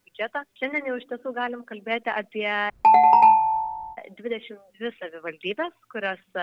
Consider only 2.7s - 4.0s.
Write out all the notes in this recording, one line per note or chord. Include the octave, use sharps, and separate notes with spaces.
A5
F#5
A5
A#5
A5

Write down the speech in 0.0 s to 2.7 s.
biudžetą. Šiandien jau iš tiesų galim kalbėti apie